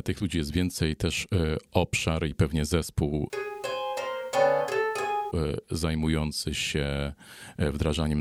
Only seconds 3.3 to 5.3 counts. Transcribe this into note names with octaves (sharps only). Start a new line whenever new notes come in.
G#4
C5 G#5
A#3 A#4 C5
D3 B3 C#4 G5
G#4 A4
G#4 G#5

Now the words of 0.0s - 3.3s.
tych ludzi jest więcej, też e, obszar i pewnie zespół